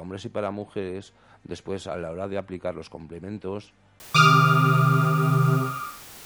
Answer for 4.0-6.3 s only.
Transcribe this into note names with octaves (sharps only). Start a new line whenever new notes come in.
C3 D#3 D6 D#6 F6